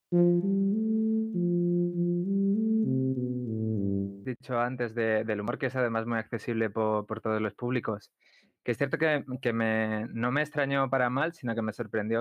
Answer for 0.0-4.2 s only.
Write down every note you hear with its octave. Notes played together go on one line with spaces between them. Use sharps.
F3
G3
A3
F3
F3
G3
A3
C3
B2
A2
G2